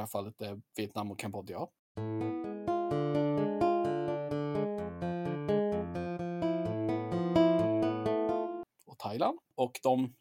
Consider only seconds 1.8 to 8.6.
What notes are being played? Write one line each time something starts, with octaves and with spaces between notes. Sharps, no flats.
A2
B3
G#3
F4
D3
D4
G#3
F4
D3
D4
D3
G#3
F2
F3
D3
G#3
F2
F3
F3
E4
A2
B3
F3
E4
A2
B3
A3
F4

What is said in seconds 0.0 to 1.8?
här fallet är Vietnam och Kambodja